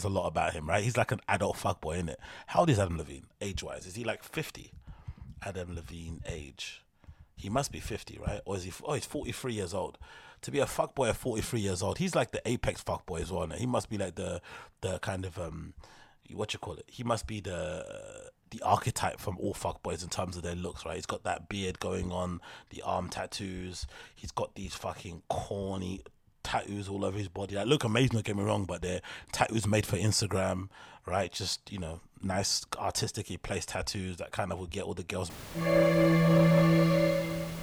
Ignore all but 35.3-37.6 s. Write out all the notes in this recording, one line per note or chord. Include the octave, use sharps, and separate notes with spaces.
E3 C#5 D5 C7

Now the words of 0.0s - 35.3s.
a lot about him, right? He's like an adult fuckboy, isn't it? How old is Adam Levine, age wise? Is he like 50? Adam Levine age. He must be 50, right? Or is he? Oh, he's 43 years old. To be a fuckboy at 43 years old, he's like the apex fuckboy as well. is He must be like the the kind of um, what you call it? He must be the the archetype from all fuckboys in terms of their looks, right? He's got that beard going on, the arm tattoos. He's got these fucking corny tattoos all over his body. That look amazing, don't get me wrong, but they're tattoos made for Instagram, right? Just, you know, nice artistically placed tattoos that kind of would get all the girls